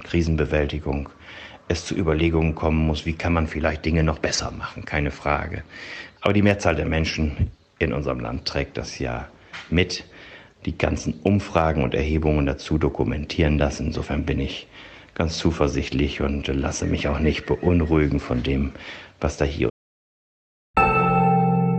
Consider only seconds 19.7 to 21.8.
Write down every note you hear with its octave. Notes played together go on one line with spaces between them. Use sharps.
C2 F3 A4 G5 A5 E6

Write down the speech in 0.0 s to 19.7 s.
Krisenbewältigung es zu Überlegungen kommen muss, wie kann man vielleicht Dinge noch besser machen, keine Frage. Aber die Mehrzahl der Menschen in unserem Land trägt das ja mit. Die ganzen Umfragen und Erhebungen dazu dokumentieren das. Insofern bin ich ganz zuversichtlich und lasse mich auch nicht beunruhigen von dem, was da hier